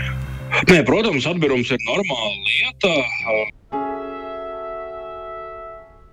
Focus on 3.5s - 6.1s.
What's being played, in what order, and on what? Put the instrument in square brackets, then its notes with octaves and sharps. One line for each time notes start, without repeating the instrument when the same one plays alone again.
[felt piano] C#4 G#4 [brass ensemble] F#4 A4 E5